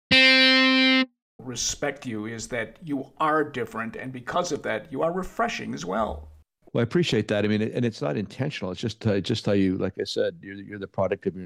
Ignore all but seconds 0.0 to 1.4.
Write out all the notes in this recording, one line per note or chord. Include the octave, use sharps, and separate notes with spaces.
C4